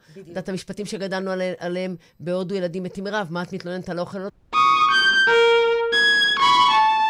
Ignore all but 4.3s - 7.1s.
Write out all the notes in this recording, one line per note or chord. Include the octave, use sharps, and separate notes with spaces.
C#6 D#6
G6
A#4
G#6
B5 C#6
A5